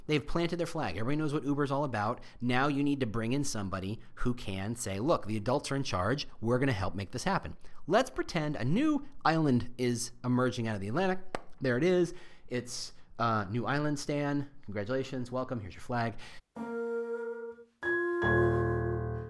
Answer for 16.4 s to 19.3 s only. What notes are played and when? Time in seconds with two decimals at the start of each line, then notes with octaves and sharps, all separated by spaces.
16.56 A#3 A#4
17.83 F4 G#6
18.22 D#1 G#6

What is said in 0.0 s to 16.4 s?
They've planted their flag. Everybody knows what Uber's all about. Now you need to bring in somebody who can say, look, the adults are in charge. We're going to help make this happen. Let's pretend a new island is emerging out of the Atlantic. There it is. It's uh, New Island Stan. Congratulations. Welcome. Here's your flag.